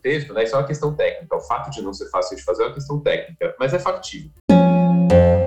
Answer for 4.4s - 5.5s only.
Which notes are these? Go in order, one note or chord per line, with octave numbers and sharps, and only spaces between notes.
F3 C#4
F2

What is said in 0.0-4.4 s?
texto, né, isso é uma questão técnica. O fato de não ser fácil de fazer é uma questão técnica, mas é factível.